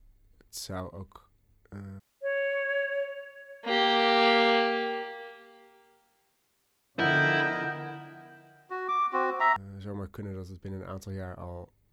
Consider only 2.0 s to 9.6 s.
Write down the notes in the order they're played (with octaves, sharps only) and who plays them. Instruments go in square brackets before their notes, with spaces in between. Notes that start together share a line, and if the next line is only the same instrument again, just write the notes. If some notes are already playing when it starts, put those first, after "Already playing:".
[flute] C#5
[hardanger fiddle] A#3 G4
[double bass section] D3 F3 [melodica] B3 A#4 D#5 [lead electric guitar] E4 [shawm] G5
[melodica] F#4
D6
C4 F#4
E5 A#5